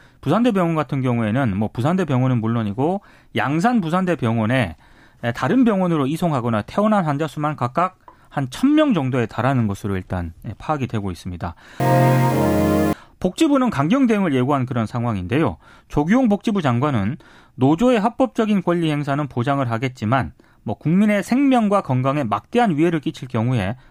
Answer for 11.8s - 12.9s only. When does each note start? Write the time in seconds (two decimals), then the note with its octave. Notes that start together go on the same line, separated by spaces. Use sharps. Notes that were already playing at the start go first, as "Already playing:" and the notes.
Already playing: C3 F3 A#3 D#4
12.31 F2 D#3 G#3 C#4 F4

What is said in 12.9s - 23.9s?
복지부는 강경 대응을 예고한 그런 상황인데요. 조규용 복지부 장관은 노조의 합법적인 권리 행사는 보장을 하겠지만 뭐 국민의 생명과 건강에 막대한 위해를 끼칠 경우에